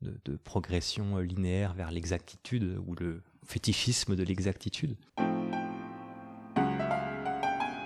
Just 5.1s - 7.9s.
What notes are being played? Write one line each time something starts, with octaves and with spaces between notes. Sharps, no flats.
A2 F3 A3 C4 D#4 G5
G5
C#2 C#3 F#3 F#5
E5
F5
F#5
G5
G#5